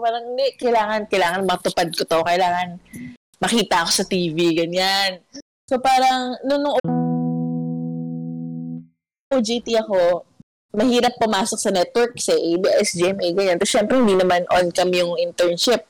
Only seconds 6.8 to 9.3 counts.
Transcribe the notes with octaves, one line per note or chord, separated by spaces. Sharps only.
E3 B3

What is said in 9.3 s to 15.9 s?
OJT ako, mahirap pumasok sa network kasi ABS, GMA, ganyan. Tapos syempre, hindi naman on cam yung internship.